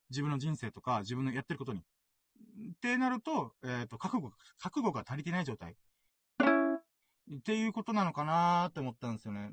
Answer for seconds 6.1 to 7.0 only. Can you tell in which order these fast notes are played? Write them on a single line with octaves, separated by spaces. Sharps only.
D4 C#4 E4